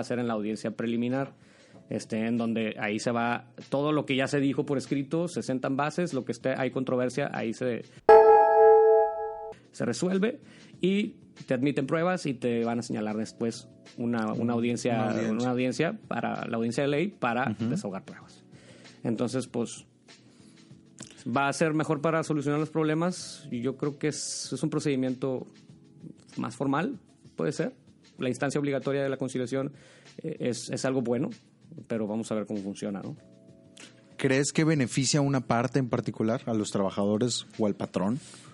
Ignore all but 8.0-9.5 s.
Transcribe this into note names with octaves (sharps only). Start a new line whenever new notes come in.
A4 E5 G#5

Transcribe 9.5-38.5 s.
se resuelve y te admiten pruebas y te van a señalar después una, una audiencia, Una audiencia. una audiencia para la audiencia de ley para desahogar pruebas. Entonces, pues va a ser mejor para solucionar los problemas. Y yo creo que es, es un procedimiento más formal, puede ser. La instancia obligatoria de la conciliación eh, es, es algo bueno, pero vamos a ver cómo funciona, ¿no? ¿Crees que beneficia a una parte en particular, a los trabajadores o al patrón?